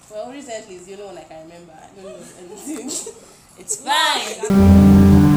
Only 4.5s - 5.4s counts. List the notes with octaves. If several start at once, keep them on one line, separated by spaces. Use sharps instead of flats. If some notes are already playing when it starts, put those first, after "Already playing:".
Already playing: G3
F2
D3
D3
D3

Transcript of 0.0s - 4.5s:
Well, recently is the only one I can remember. I don't know anything. It's Lies fine.